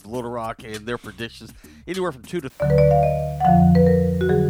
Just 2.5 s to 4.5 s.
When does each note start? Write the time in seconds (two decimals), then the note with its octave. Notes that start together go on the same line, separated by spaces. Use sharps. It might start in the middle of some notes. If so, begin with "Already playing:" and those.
2.60 D2 D3 F#3 D5
2.70 B4
2.78 D5
2.91 F5
3.03 D#5
3.40 F#5
3.45 F2 D3 F3 F5
3.75 B4
3.86 A#4
4.21 F#4
4.29 D3 F#3 G#4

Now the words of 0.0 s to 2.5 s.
Little Rock and their predictions, anywhere from two to